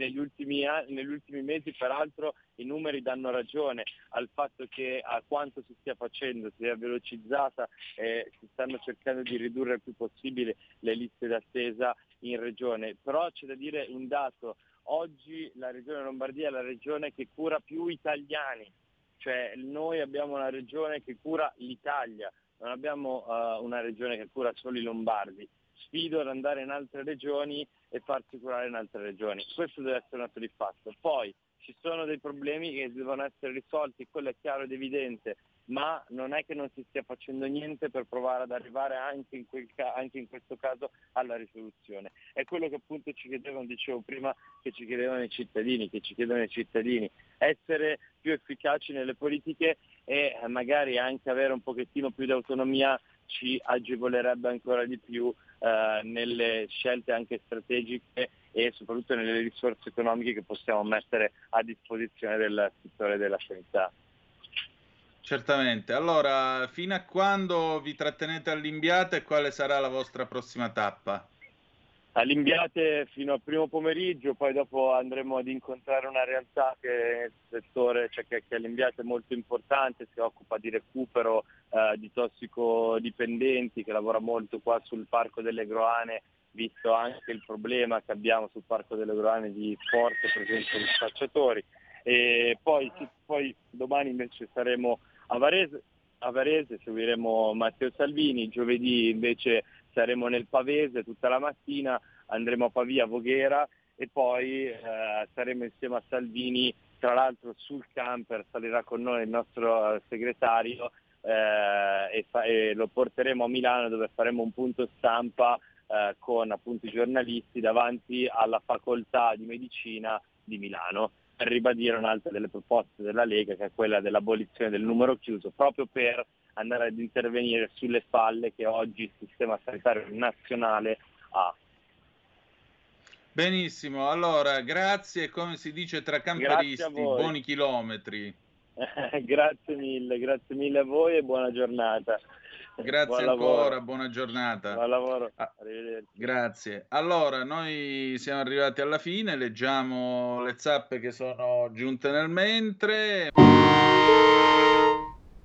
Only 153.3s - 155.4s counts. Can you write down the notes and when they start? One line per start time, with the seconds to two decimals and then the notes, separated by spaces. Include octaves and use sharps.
153.38 G2 A#2 D3 D#3 F#4 A#5 C6
154.08 A4